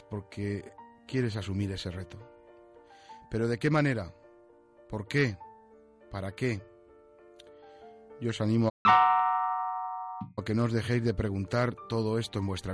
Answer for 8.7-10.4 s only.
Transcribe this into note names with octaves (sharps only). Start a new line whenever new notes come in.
F#5 A#5 C6 D6 E6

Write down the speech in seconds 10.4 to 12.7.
a que no os dejéis de preguntar todo esto en vuestra